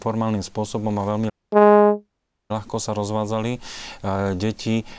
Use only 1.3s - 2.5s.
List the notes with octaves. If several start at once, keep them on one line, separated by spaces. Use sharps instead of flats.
G#3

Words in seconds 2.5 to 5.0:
ľahko sa rozvádzali. Deti,